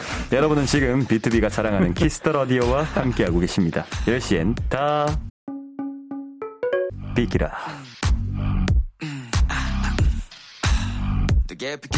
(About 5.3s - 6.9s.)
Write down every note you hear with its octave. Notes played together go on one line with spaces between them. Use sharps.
C#4
C#4
C#4
A4
B4
F#4 C#5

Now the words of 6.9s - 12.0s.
비키라.